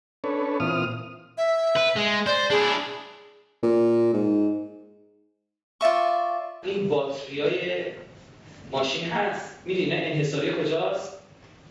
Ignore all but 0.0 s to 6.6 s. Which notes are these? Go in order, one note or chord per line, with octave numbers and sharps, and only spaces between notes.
C#4 D4 A4 B4 C#5
A#2 E3 C4 F4 D#6 F6
E5
B4
G#3
C5 D5
D4 E4 G#4
A#2
G#2
F4 D5 E5 C#6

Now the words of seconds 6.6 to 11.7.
این باتریای ماشین هست. میدین نه؟ انحصاری کجاست؟